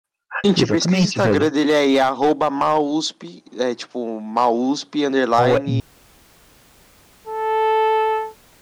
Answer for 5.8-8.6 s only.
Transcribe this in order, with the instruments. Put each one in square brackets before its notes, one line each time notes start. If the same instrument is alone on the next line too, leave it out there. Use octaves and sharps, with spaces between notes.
[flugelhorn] A4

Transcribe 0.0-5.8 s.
Gente, pesquisa o Instagram velho. dele aí, arroba mausp, é tipo, mausp, underline...